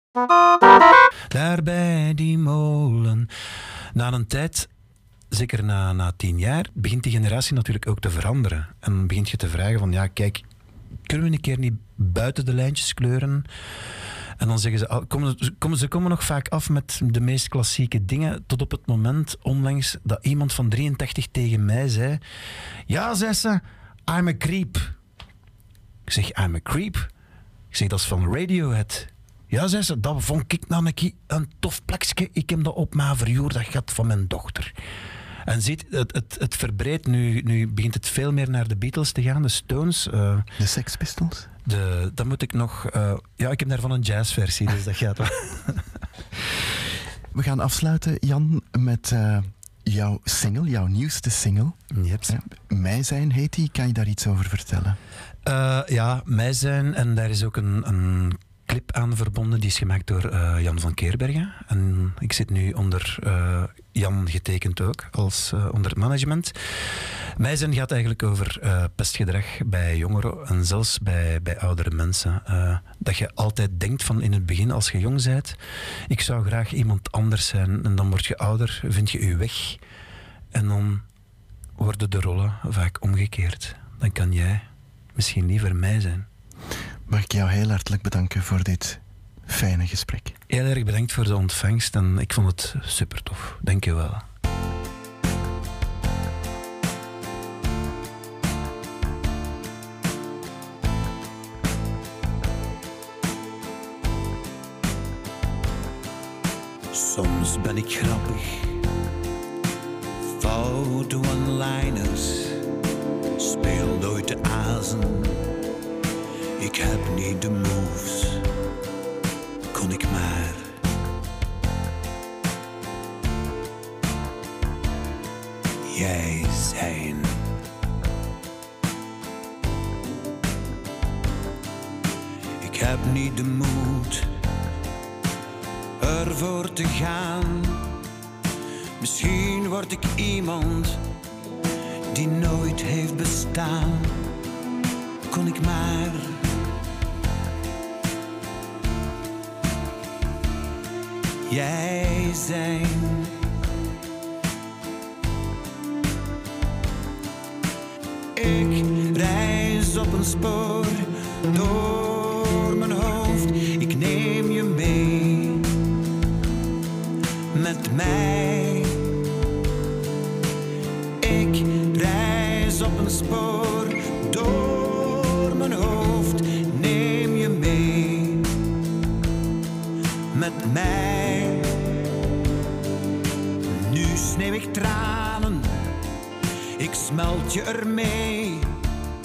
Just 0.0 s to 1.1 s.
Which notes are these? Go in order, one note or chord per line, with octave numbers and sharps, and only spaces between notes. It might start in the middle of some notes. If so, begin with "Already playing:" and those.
B3
F4 D#6
G3 B3 G4 A#4
E4 F4 A#5 B5
B4 C5 C#6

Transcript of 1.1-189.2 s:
daar bij die molen. Na een tijd, zeker na, na tien jaar, begint die generatie natuurlijk ook te veranderen. En begint je te vragen van, ja, kijk, kunnen we een keer niet buiten de lijntjes kleuren? En dan zeggen ze, komen, ze komen nog vaak af met de meest klassieke dingen, tot op het moment onlangs dat iemand van 83 tegen mij zei, ja, zei ze, I'm a creep. Ik zeg, I'm a creep? Ik zeg, dat is van Radiohead. Ja, zei ze, dat vond ik nou een, tof plekje. Ik heb dat op mijn verjaardag gehad van mijn dochter. En ziet, het, het, het verbreidt nu, nu begint het veel meer naar de Beatles te gaan, de Stones. Uh, de Sex Pistols? De, dan moet ik nog... Uh, ja, ik heb daarvan een jazzversie, dus dat gaat wel. We gaan afsluiten, Jan, met uh, jouw single, jouw nieuwste single. Yep. Mij zijn heet die. Kan je daar iets over vertellen? ja, Mij zijn. En daar is ook een, een clip aan verbonden. Die is gemaakt door uh, Jan van Keerbergen. En ik zit nu onder uh, Jan getekend ook, als uh, onder het management. Mijzen gaat eigenlijk over pestgedrag bij jongeren en zelfs bij, bij oudere mensen. dat je altijd denkt van in het begin, als je jong bent, ik zou graag iemand anders zijn. En dan word je ouder, vind je je weg. En dan worden de rollen vaak omgekeerd. Dan kan jij misschien liever mij zijn. Mag ik jou heel hartelijk bedanken voor dit fijne gesprek. Heel erg bedankt voor de ontvangst en ik vond het super tof. Dank je wel. Soms ben ik grappig, foute one-liners, speel nooit de azen ik heb niet de moves, kon ik maar. Jij zijn. Ik heb niet de moed ervoor te gaan. Misschien word ik iemand die nooit heeft bestaan. Kon ik maar. Jij zijn. Ik reis op een spoor door mijn hoofd. Ik neem je mee met mij. Smelt je ermee.